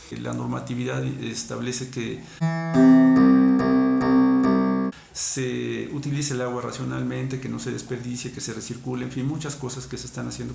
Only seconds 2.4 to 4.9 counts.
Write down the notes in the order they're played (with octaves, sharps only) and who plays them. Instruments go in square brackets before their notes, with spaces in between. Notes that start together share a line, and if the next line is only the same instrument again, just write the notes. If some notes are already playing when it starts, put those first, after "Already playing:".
Already playing: [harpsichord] E3
C3
C2
C2
C2
C2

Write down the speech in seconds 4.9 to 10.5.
se utilice el agua racionalmente, que no se desperdicie, que se recircule, en fin, muchas cosas que se están haciendo.